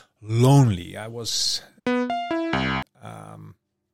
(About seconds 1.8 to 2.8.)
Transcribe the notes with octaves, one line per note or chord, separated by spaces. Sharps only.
B3
F5
E4
C2